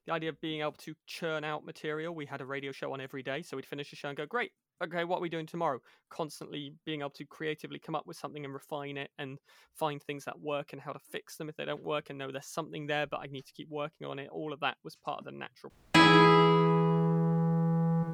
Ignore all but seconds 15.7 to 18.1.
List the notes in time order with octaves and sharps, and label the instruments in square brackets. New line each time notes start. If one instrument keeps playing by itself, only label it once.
[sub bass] E3 [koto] E4 G#4